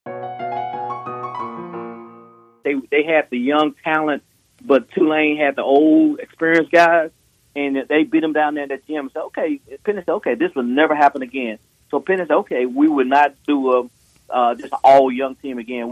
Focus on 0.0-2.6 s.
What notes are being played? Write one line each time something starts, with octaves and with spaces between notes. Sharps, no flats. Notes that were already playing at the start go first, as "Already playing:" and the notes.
B2 C#5
F#5
B2 F5
G#5
F#5
B2 G#5
C#6
B2 D#6
C#6
B5
A#2 C#6
F3
A#2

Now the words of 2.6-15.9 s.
They they had the young talent, but Tulane had the old experienced guys, and they beat them down there at the gym. So, okay, Penny said, "Okay, this will never happen again." So Penny said, "Okay, we would not do a uh, just an all young team again.